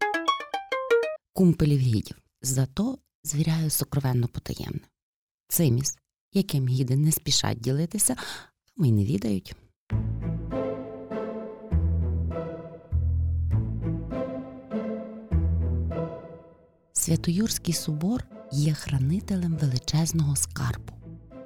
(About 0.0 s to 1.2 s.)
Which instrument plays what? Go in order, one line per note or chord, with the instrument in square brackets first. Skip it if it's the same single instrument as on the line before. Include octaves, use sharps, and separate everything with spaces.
[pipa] G#4
E4
C#6
D5
G5
C5
A#4
D#5